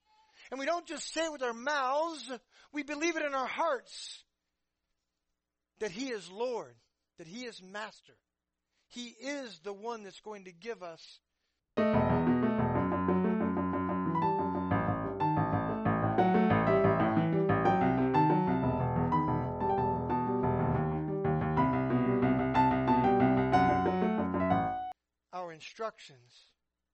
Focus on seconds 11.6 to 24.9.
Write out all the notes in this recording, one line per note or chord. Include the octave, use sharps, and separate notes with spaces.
A3 D#5
E1
E2
B2
A3
E1
F#2
F#2
F#3
A3
F#2
F#2
F#2
F#2
E3
B5
G3 A5
F#2
F#2
A1
A1
G2
D#3 A5
A1
A1
A3
A1
A2
F#3 F#5
A3
A1
G3 E5
A1
A2
E3
G3
A1
F#3 G5
C2
C3
D#3 A5
F#3
C2
E1
E1
E2
D#3 B5
E1
E1
G3 A5
G5
E1 A5
E2
B2 A5
G3
E1
D#2
D#2
D#3
G3
D#2
D#2
C2 B5
C2
B2
G3
C2
C2
C2 A5
C2
B2 A5
G3 G5
C2
C2
F#2 F#5
F#2
F#3
A3
F#2
F#2
E5
A1 F#5